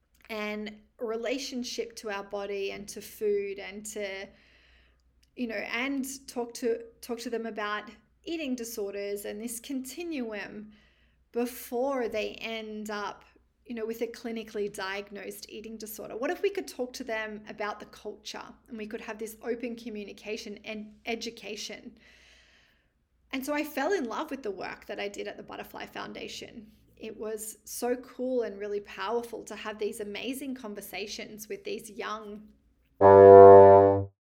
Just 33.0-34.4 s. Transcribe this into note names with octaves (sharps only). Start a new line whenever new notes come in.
G2